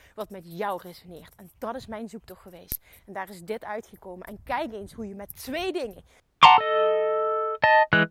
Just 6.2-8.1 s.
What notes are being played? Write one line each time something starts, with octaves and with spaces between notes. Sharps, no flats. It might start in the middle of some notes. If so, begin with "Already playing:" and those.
F#5 A5 A#5 C6 D6
A4 D#5
D#5 A5
E3 G#3 F#6